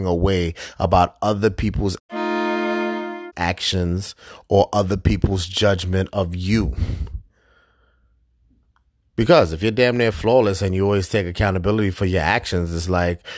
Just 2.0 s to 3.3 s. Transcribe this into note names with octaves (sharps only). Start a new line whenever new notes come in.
A3 D#4 F4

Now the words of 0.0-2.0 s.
away about other people's